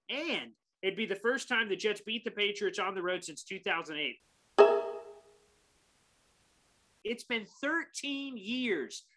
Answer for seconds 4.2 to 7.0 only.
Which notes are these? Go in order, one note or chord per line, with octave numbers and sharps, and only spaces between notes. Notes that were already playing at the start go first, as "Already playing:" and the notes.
G#4 A#4 E5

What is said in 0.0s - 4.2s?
And it'd be the first time the Jets beat the Patriots on the road since 2008.